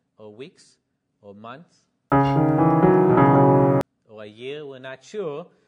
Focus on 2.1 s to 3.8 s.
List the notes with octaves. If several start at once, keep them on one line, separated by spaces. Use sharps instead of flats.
C#3
D#3
E3
F#3
B2
C#3
C#3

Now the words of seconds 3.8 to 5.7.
or a year, we're not sure.